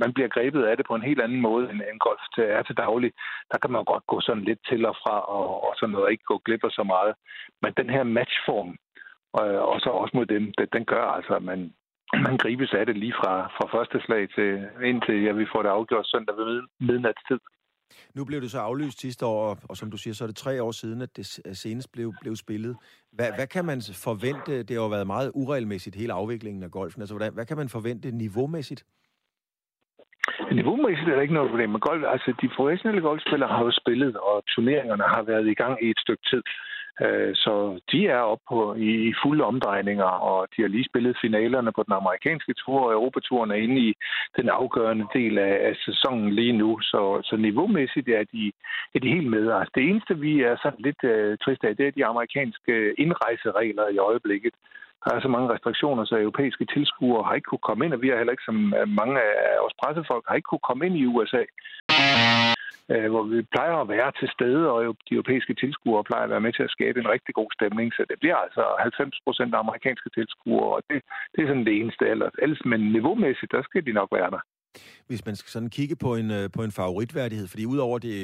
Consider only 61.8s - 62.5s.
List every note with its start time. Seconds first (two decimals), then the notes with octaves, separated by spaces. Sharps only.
61.90 D#3
61.98 C#3
62.16 A#2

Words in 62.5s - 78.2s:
øh, hvor vi plejer at være til stede, og de europæiske tilskuere plejer at være med til at skabe en rigtig god stemning. Så det bliver altså 90 procent amerikanske tilskuere, og det, det er sådan det eneste. Ellers, men niveaumæssigt, der skal de nok være der. Hvis man skal sådan kigge på en, øh, på en favoritværdighed, fordi udover det er